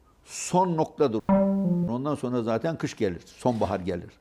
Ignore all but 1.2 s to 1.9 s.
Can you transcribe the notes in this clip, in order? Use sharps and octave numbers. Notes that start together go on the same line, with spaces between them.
G3
F3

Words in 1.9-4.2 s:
Ondan sonra zaten kış gelir, sonbahar gelir.